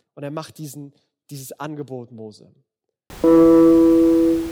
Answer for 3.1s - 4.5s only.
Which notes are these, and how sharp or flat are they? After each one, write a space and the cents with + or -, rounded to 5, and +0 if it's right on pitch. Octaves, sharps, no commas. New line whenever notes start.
E4 +0 B4 +0